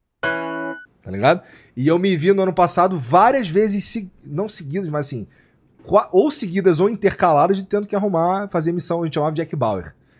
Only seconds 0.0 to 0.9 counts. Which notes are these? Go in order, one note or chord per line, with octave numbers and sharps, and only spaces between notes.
E3 C#4 F#6